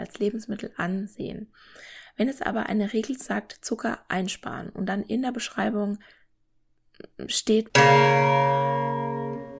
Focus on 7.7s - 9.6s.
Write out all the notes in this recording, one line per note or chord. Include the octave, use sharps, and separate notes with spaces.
C#3 A#3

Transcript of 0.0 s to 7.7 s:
als Lebensmittel ansehen. Wenn es aber eine Regel sagt, Zucker einsparen und dann in der Beschreibung steht,